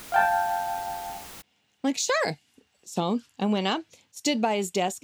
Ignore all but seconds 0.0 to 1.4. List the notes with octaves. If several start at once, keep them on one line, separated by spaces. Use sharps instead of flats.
F5 G5 A5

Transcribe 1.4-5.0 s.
I'm like, Sure. So I went up, stood by his desk,